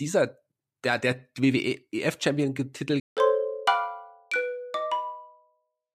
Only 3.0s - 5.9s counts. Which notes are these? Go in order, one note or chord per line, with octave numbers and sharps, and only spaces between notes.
A4 C5 C#5 C6
F5 G5 B5 D6 F6 F#6
B4 F#6 D7
D#5 D6
B5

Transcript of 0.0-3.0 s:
dieser, der, der WWF-Champion-Titel